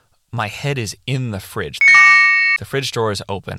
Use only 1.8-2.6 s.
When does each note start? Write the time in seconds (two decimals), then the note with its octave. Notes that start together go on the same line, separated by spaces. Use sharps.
1.81 C#7
1.88 A#6
1.94 D6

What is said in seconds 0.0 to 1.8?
My head is in the fridge.